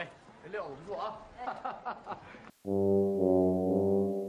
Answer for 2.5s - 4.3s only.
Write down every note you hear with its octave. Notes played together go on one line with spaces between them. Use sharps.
G2
F#2
G2